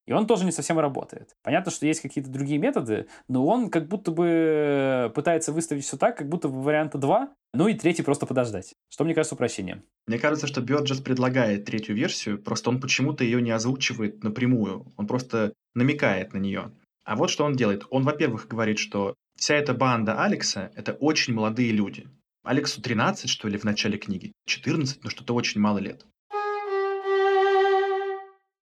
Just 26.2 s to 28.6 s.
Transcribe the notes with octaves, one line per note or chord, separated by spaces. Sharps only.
G#4
G4
G4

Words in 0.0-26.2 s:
И он тоже не совсем работает. Понятно, что есть какие-то другие методы, но он как будто бы пытается выставить все так, как будто бы варианта два, ну и третий просто подождать. Что мне кажется упрощением. Мне кажется, что Бёрджес предлагает третью версию, просто он почему-то ее не озвучивает напрямую. Он просто намекает на нее. А вот что он делает. Он, во-первых, говорит, что вся эта банда Алекса– это очень молодые люди. Алексу 13, что ли, в начале книги, 14, ну что-то очень мало лет.